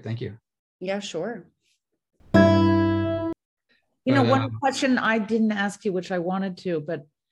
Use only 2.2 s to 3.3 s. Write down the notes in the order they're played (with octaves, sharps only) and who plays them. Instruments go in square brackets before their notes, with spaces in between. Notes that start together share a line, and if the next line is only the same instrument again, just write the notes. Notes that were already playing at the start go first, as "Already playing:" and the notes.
[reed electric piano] G2 E5 G#6 [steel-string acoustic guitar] E4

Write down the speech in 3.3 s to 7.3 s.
You but, know, one um, question I didn't ask you, which I wanted to, but